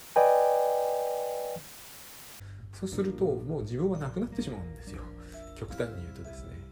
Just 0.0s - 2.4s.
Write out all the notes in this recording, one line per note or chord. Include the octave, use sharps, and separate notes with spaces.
B4 D5 D#5 G5 G#5